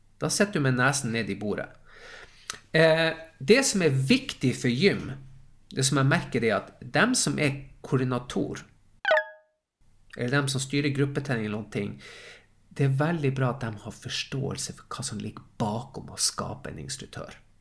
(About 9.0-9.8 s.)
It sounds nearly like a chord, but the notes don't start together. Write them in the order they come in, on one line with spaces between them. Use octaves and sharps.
G5 F#6 D#5 A5 G#6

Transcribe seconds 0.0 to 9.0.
Da sitter du med nesen ned i bordet. Eh, det som er viktig for gym, det som jeg merker, er at dem som er koordinator,